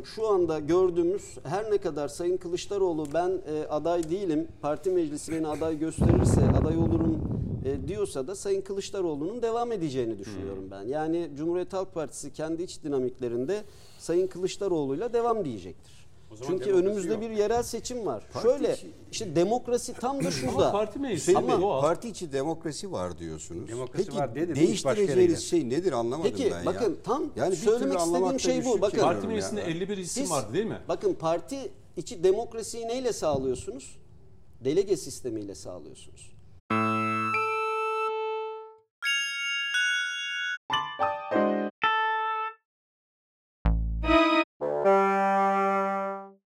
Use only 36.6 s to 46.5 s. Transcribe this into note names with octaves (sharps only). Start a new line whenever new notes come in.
A2 E6
A4 D7
F6 G#6 C#7 F7
F#6 F7
A5 B5 C6 D6 A6 F#7
D5 G5 A5 D#6
G#3 D4 E4 F#4 C5 D#5
A4
A1
D#4 E4 D#6
D2
G3